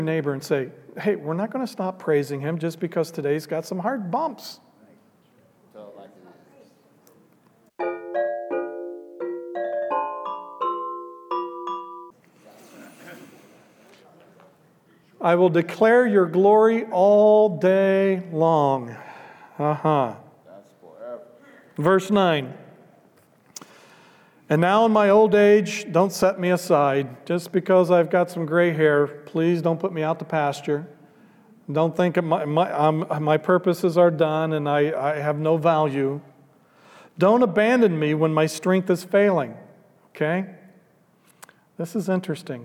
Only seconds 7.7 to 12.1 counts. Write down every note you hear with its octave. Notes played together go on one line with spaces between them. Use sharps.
F4 A4 C5 E5 G#5
D5 F5
D4 F4 A4 C5
F4 B4
D5 F5
E5
D5
E5
D4 G#4 C5 A5 C6
B5 D6
F4 G#4 B4 C6 E6
F4 B4 B5 D6
B5 D6